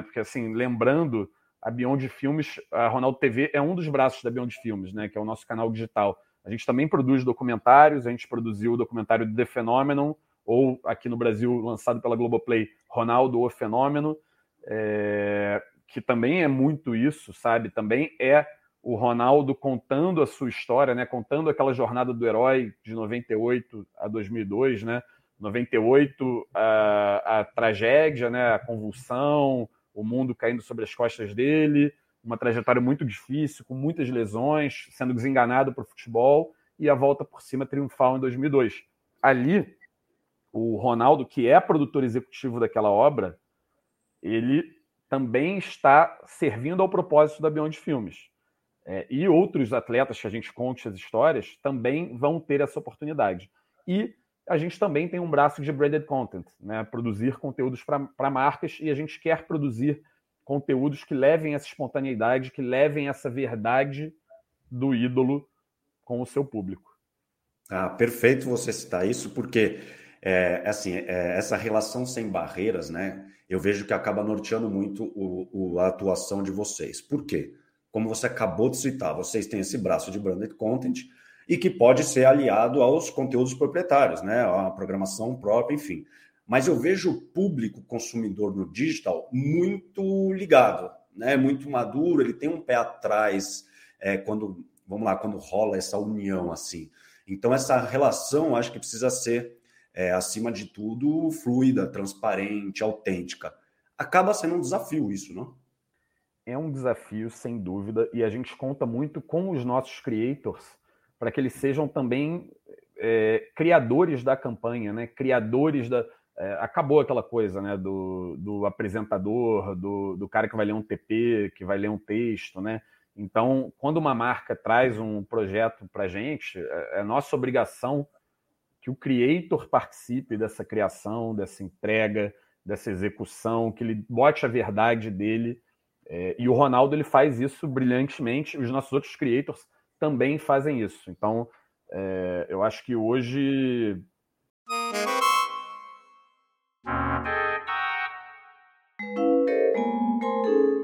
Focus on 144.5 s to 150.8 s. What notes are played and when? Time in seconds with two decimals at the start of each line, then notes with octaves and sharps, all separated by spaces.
144.70 A#3 D#6
144.93 G#3 A#3 D#4
145.06 C4 B4 C#6
145.21 C6 C#6 E6
146.86 D#2 B2 C4 C#4
147.25 G#4 A4 D#5 G5 G#5
147.67 F#5 G5 A#5 C#6 D#6 E6
148.99 G#3 B4
149.16 C#4 E4 B4 F5
149.47 G4 A4 A#4 C5 C#5 D#5
149.74 G#3 A#3 B3 G#5
150.21 A3 A#4 C5 G#5 C6
150.44 C#4 D#4 G#4 A4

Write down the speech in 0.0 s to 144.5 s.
Porque assim, lembrando, a Beyond Filmes, a Ronaldo TV é um dos braços da Beyond Filmes, né? Que é o nosso canal digital. A gente também produz documentários, a gente produziu o documentário The Phenomenon, ou aqui no Brasil, lançado pela Globoplay, Ronaldo o Fenômeno, é, que também é muito isso, sabe? Também é o Ronaldo contando a sua história, né? Contando aquela jornada do herói de 98 a 2002, né? 98 a, a tragédia, né? A convulsão, o mundo caindo sobre as costas dele, uma trajetória muito difícil, com muitas lesões, sendo desenganado por futebol e a volta por cima triunfal em 2002. Ali, o Ronaldo, que é produtor executivo daquela obra, ele também está servindo ao propósito da Beyond Filmes. É, e outros atletas que a gente conte as histórias também vão ter essa oportunidade. E a gente também tem um braço de branded content, né? produzir conteúdos para marcas, e a gente quer produzir conteúdos que levem essa espontaneidade, que levem essa verdade do ídolo com o seu público. Ah, perfeito você citar isso, porque é, assim, é, essa relação sem barreiras, né? Eu vejo que acaba norteando muito o, o, a atuação de vocês. Por quê? Como você acabou de citar, vocês têm esse braço de branded content e que pode ser aliado aos conteúdos proprietários, né? A programação própria, enfim. Mas eu vejo o público consumidor no digital muito ligado, né? Muito maduro, ele tem um pé atrás é, quando, vamos lá, quando rola essa união assim. Então essa relação acho que precisa ser é, acima de tudo, fluida, transparente, autêntica. Acaba sendo um desafio isso, não? É um desafio, sem dúvida, e a gente conta muito com os nossos creators para que eles sejam também é, criadores da campanha, né? criadores da. É, acabou aquela coisa né? do, do apresentador, do, do cara que vai ler um TP, que vai ler um texto. Né? Então, quando uma marca traz um projeto para a gente, é, é nossa obrigação que o creator participe dessa criação, dessa entrega, dessa execução, que ele bote a verdade dele. É, e o Ronaldo ele faz isso brilhantemente. Os nossos outros creators também fazem isso. Então, é, eu acho que hoje